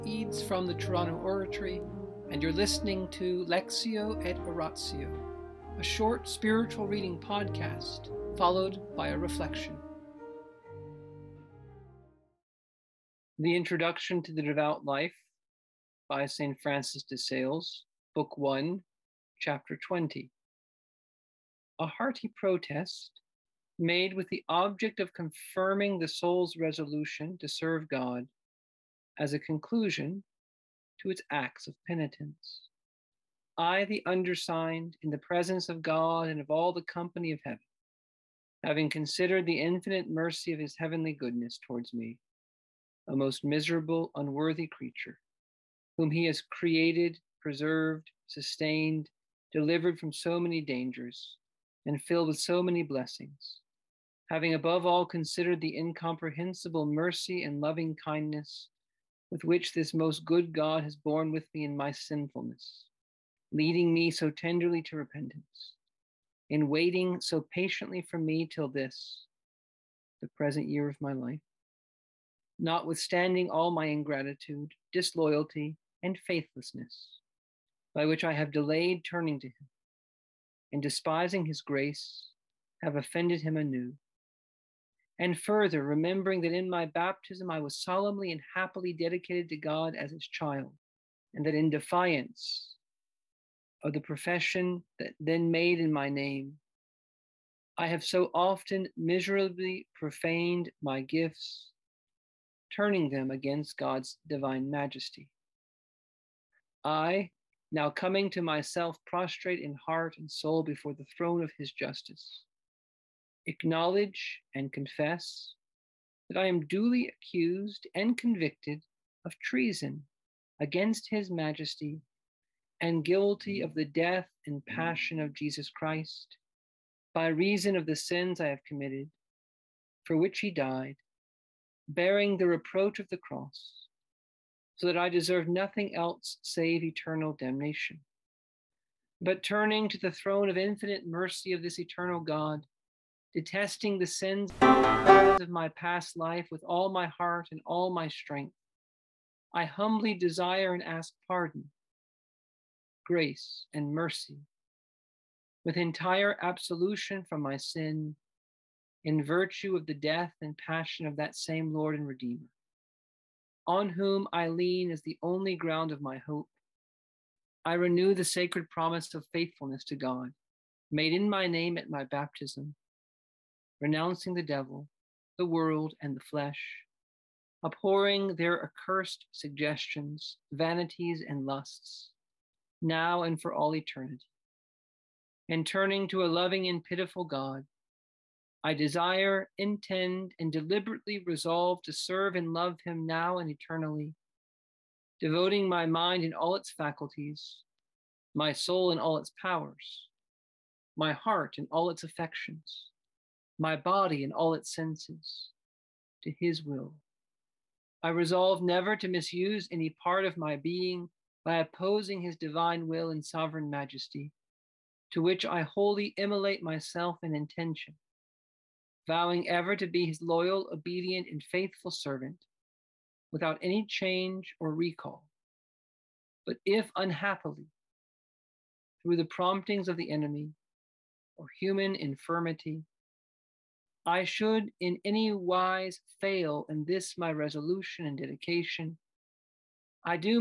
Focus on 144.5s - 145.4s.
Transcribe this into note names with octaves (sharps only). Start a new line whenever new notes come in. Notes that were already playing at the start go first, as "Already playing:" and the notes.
A3 C4 G4
A2
G3 B3 E4 G4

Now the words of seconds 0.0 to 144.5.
Eads from the Toronto Oratory, and you're listening to Lectio et Oratio, a short spiritual reading podcast followed by a reflection. The Introduction to the Devout Life by St. Francis de Sales, Book 1, Chapter 20. A hearty protest made with the object of confirming the soul's resolution to serve God as a conclusion to its acts of penitence. I, the undersigned, in the presence of God and of all the company of heaven, having considered the infinite mercy of his heavenly goodness towards me, a most miserable, unworthy creature, whom he has created, preserved, sustained, delivered from so many dangers, and filled with so many blessings having above all considered the incomprehensible mercy and loving kindness with which this most good God has borne with me in my sinfulness, leading me so tenderly to repentance, in waiting so patiently for me till this, the present year of my life. Notwithstanding all my ingratitude, disloyalty, and faithlessness, by which I have delayed turning to him, and despising his grace, have offended him anew and further, remembering that in my baptism I was solemnly and happily dedicated to God as his child, and that in defiance of the profession that then made in my name, I have so often miserably profaned my gifts, turning them against God's divine majesty. I, now coming to myself prostrate in heart and soul before the throne of his justice, acknowledge and confess that I am duly accused and convicted of treason against His Majesty and guilty of the death and passion of Jesus Christ by reason of the sins I have committed, for which He died, bearing the reproach of the cross, so that I deserve nothing else save eternal damnation. But turning to the throne of infinite mercy of this eternal God, detesting the sins